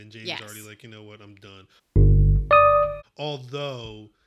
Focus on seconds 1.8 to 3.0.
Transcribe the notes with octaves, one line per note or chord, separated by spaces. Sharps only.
G1
D5 D#6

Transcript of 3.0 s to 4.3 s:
Although